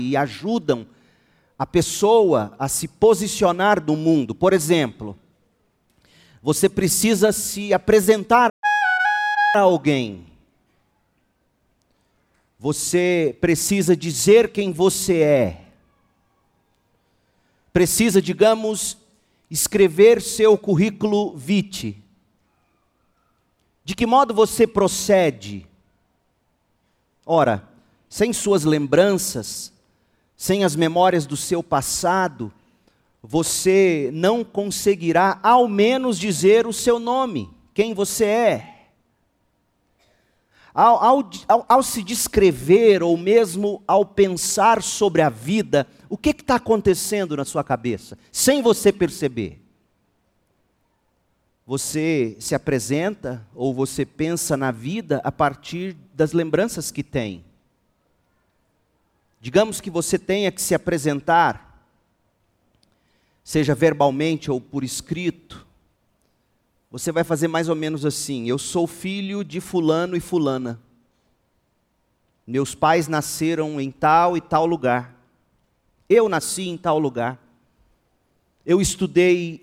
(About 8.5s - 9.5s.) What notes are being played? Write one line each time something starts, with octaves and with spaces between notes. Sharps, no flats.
G#5
F#5
F#5
G#5
G#5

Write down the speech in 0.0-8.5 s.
e ajudam a pessoa a se posicionar no mundo. Por exemplo, você precisa se apresentar